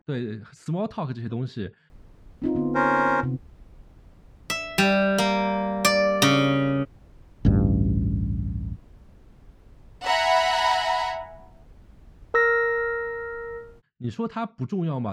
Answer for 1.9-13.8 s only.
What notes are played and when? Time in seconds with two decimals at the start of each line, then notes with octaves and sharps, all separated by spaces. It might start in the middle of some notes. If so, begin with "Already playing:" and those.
2.42 C4 D#4 F4
2.55 D3 B3
2.75 C#4 A#4 C5
3.23 C3
4.50 E5
4.78 G3
5.18 A#3
5.85 D5
6.22 C#3
7.45 A1 D2 G2
10.04 E5 F#5 G#5 A#5 B5
12.34 A#4 E6 A#6